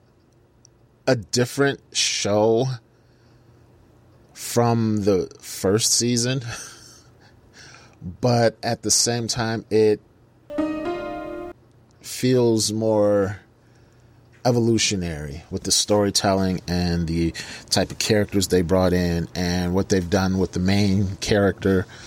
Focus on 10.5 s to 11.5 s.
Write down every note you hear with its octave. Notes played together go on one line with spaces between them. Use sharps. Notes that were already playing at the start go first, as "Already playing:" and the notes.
Already playing: D4
D#4
F4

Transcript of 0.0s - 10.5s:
a different show from the first season, but at the same time, it